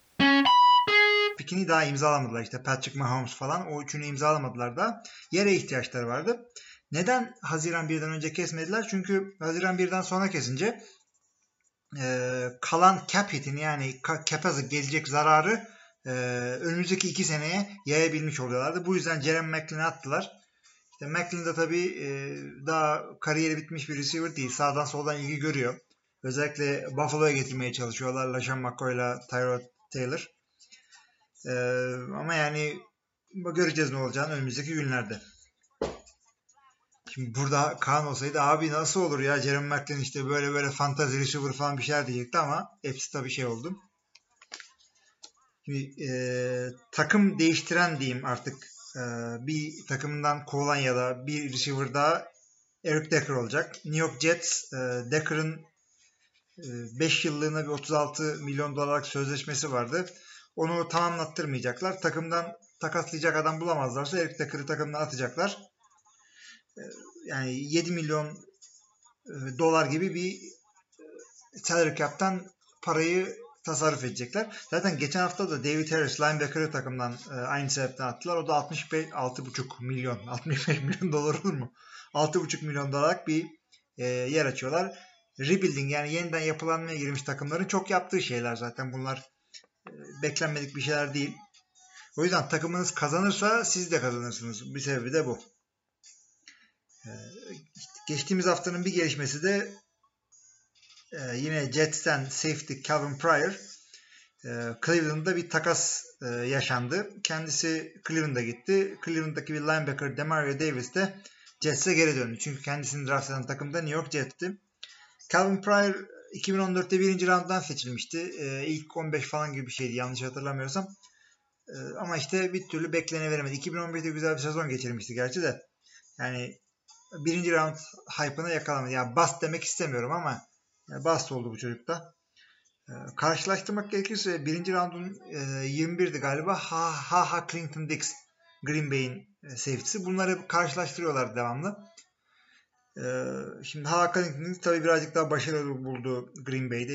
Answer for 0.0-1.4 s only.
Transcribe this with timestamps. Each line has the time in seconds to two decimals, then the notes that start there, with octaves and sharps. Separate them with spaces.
0.20 C#4
0.46 B5
0.88 G#4